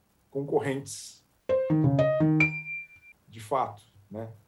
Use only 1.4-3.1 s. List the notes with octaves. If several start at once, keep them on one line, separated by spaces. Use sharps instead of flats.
C5
D#3
C#3
D#5
D#3
D7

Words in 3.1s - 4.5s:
de fato, né?